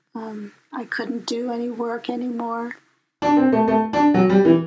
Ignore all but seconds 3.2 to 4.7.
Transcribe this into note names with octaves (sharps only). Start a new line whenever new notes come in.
D4
C4
A3
A3
D4
F#3
G3
E3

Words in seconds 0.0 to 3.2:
Um, I couldn't do any work anymore